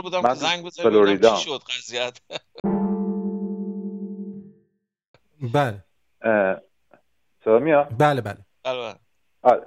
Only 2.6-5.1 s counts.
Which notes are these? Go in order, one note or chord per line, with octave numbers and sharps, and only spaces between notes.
G3 G#3 F4 G4 A4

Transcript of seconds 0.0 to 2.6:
بودم من که زنگ فلوریدا. چی شد قضیت